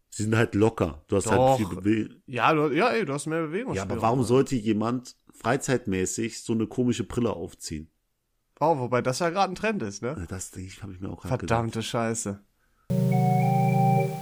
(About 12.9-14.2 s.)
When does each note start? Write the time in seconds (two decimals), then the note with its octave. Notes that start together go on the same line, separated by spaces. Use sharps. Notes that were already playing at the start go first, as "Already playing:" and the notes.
Already playing: C3 D#3 F#3
13.12 F#5
13.42 G5
13.72 G5